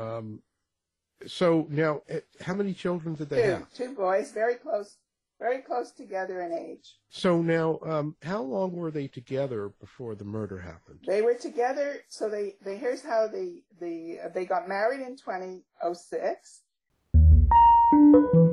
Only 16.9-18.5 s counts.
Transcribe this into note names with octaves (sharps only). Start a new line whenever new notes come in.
D#2
A#1
A#5
D4
B4
E3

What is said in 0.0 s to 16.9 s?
Um, so now, eh, how many children did they two, have? Two boys, very close, very close together in age. So now, um, how long were they together before the murder happened? They were together. So they, they here's how the the uh, they got married in 2006.